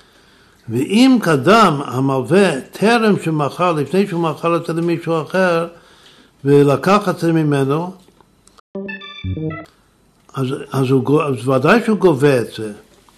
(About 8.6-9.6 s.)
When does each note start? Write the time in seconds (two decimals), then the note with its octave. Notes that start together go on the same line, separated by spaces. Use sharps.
8.75 G3
8.88 A5
9.01 D6
9.24 F#2
9.37 D#3
9.50 E5